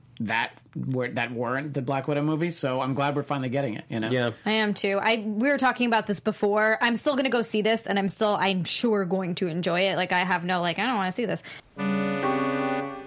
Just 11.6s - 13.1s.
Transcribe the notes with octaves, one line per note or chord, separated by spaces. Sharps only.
C#3 G3 B3 D4
C4 G4 C#6